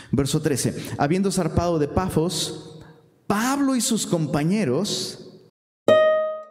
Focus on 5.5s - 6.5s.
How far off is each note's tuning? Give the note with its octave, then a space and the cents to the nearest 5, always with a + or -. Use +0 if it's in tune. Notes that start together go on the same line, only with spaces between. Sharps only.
D#5 +5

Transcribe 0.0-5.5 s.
Verso 13, habiendo zarpado de Pafos, Pablo y sus compañeros